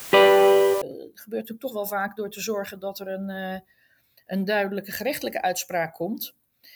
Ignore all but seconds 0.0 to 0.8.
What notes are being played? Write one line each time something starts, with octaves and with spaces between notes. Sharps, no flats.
G4 B4 D5